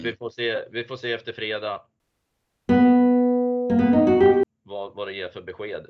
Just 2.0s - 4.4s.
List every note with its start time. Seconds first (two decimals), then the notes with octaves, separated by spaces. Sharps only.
2.69 B3
3.70 A#3
3.79 B3
3.93 D#4
4.07 F#4
4.20 G4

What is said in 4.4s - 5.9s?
vad, vad det ger för besked.